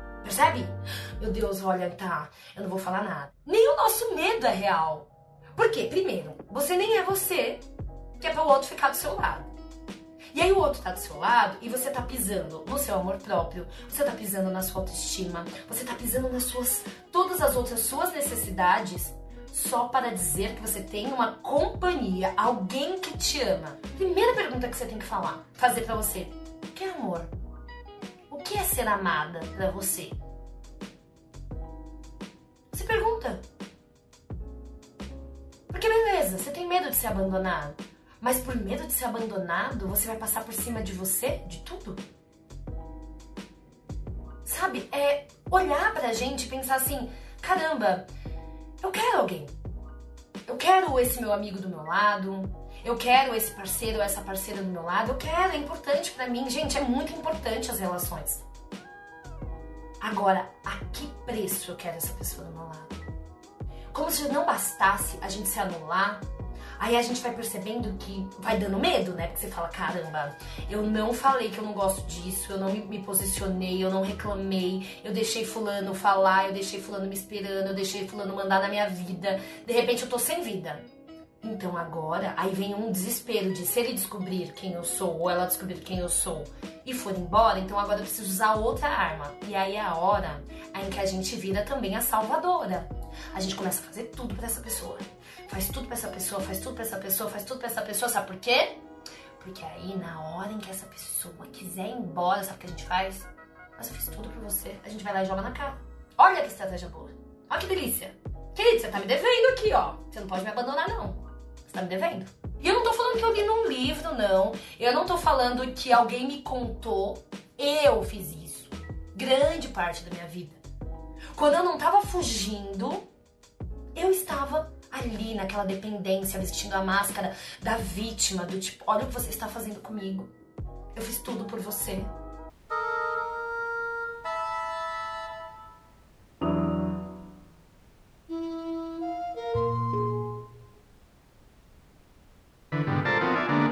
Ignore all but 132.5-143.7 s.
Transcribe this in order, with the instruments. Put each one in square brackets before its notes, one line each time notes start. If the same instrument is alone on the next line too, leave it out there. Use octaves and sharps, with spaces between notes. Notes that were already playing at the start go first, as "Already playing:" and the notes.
[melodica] A4 A#4 D#5
A#4
E5 A5 B5
[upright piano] E2 F#3 D4 E4 D#6 F7
[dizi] E4
F5
A#4
[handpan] A#2 [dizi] C6
[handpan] G#4
[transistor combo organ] D3 E3 B4
G#2 B2 D3 G3
F4 A4 A#4 C5 D5 A5
F3 B3 C4 D#4 F4 F#4
D5 E5 G#5
D3 G#3 A#3 B3 D4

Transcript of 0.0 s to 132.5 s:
Percebe? Meu Deus, olha, tá, eu não vou falar nada. Nem o nosso medo é real. Por quê? Primeiro, você nem é você, que é para o outro ficar do seu lado. E aí o outro tá do seu lado e você tá pisando no seu amor próprio, você tá pisando na sua autoestima, você tá pisando nas suas todas as outras suas necessidades só para dizer que você tem uma companhia, alguém que te ama. Primeira pergunta que você tem que falar, fazer para você: o que é amor? O que é ser amada para você? Se pergunta. Porque beleza, você tem medo de ser abandonado. Mas por medo de ser abandonado, você vai passar por cima de você, de tudo? Sabe, é olhar pra gente e pensar assim: caramba, eu quero alguém. Eu quero esse meu amigo do meu lado. Eu quero esse parceiro ou essa parceira do meu lado. Eu quero, é importante para mim. Gente, é muito importante as relações. Agora, a que preço eu quero essa pessoa do meu lado? Como se não bastasse a gente se anular Aí a gente vai percebendo que vai dando medo, né? Porque você fala, caramba, eu não falei que eu não gosto disso, eu não me, posicionei, eu não reclamei, eu deixei fulano falar, eu deixei fulano me esperando, eu deixei fulano mandar na minha vida. De repente eu tô sem vida. Então agora, aí vem um desespero de se ele descobrir quem eu sou ou ela descobrir quem eu sou e for embora, então agora eu preciso usar outra arma. E aí é a hora em que a gente vira também a salvadora. A gente começa a fazer tudo para essa pessoa faz tudo pra essa pessoa, faz tudo pra essa pessoa, faz tudo pra essa pessoa, sabe por quê? Porque aí, na hora em que essa pessoa quiser ir embora, sabe o que a gente faz? Mas eu fiz tudo pra você. A gente vai lá e joga na cara. Olha que estratégia boa. Olha que delícia. Querido, você tá me devendo aqui, ó. Você não pode me abandonar, não. Você tá me devendo. E eu não tô falando que eu li num livro, não. Eu não tô falando que alguém me contou. Eu fiz isso. Grande parte da minha vida. Quando eu não tava fugindo, eu estava ali naquela dependência, vestindo a máscara da vítima, do tipo, olha o que você está fazendo comigo. Eu fiz tudo por você.